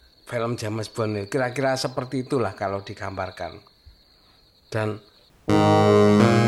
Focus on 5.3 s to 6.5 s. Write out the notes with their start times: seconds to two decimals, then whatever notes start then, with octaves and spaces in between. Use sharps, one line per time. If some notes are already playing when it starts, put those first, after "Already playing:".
5.48 G#2 D#3
5.85 G#3
6.20 A#2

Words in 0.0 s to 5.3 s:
film James Bond kira-kira seperti itulah kalau digambarkan. Dan